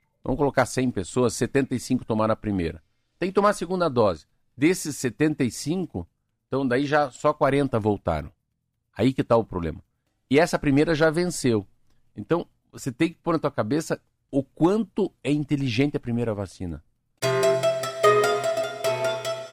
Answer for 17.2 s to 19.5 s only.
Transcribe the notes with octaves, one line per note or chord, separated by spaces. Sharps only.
C3 F3 E5
E5
E5
E5
B2 G#3 D#5
F5
E5
E5
F5
B2 F#3 A3 E5
F5
E5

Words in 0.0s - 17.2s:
Vamos colocar 100 pessoas, 75 tomaram a primeira. Tem que tomar a segunda dose. Desses 75, então daí já só 40 voltaram. Aí que está o problema. E essa primeira já venceu. Então, você tem que pôr na tua cabeça o quanto é inteligente a primeira vacina.